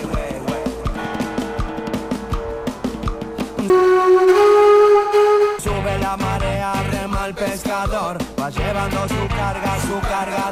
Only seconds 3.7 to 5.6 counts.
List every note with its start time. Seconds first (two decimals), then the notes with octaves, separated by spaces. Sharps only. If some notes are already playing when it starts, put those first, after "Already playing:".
Already playing: F#4
4.28 F#4
4.34 G#4
5.12 G#4
5.40 G#4